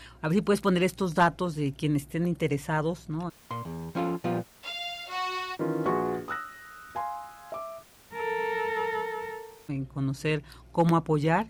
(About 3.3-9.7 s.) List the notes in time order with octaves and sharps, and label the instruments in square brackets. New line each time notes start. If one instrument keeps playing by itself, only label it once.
[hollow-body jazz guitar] A#2 C6
E2
F3 C#4 F4 A4
A#2 F3 G3 B3 F4
[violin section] F5
F#4
[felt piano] D#3 E3 C#4 F4
A#1 F#4 G#4 B4 C6 C#6
D#6 E6 F#6 A#6
F5 G#5 C6
E5 D6
[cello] A4 A#4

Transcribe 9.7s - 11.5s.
En conocer cómo apoyar.